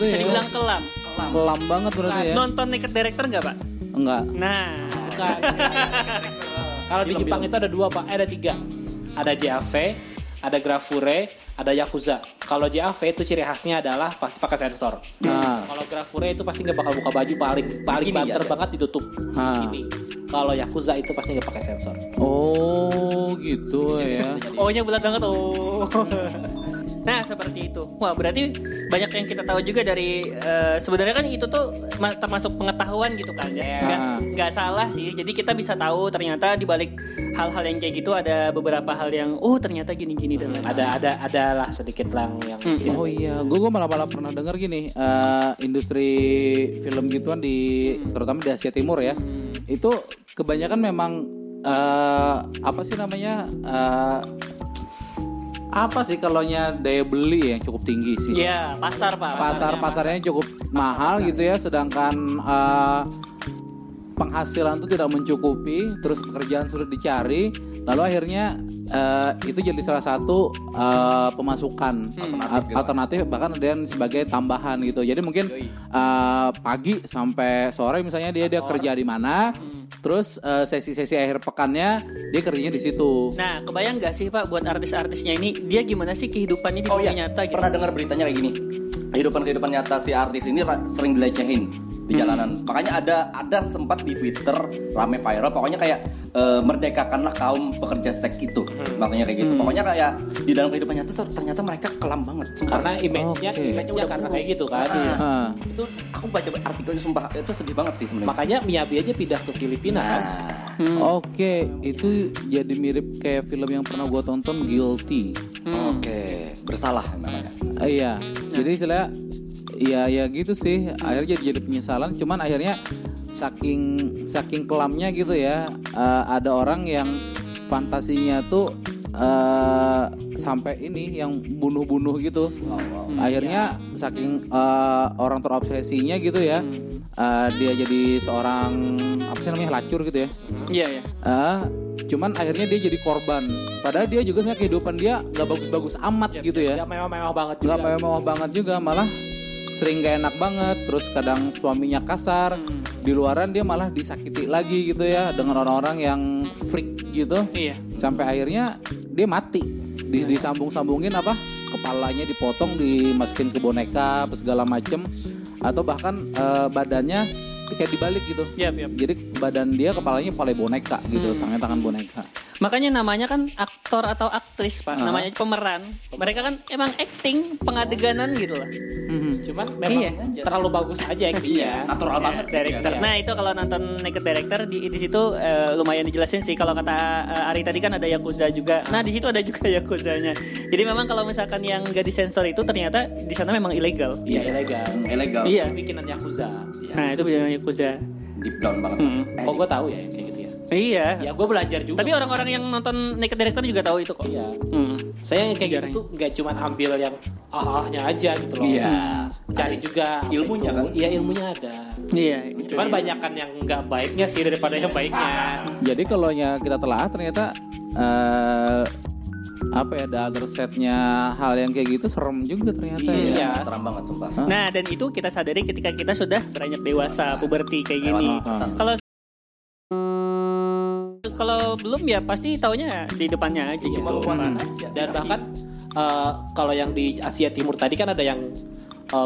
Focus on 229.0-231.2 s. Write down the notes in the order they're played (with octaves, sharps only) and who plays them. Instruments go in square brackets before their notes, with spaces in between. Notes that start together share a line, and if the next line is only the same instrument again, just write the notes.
[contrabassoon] F#3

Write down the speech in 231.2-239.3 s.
kalau belum ya pasti taunya di depannya aja gitu. dan bahkan eh, kalau yang di Asia Timur tadi kan ada yang eh,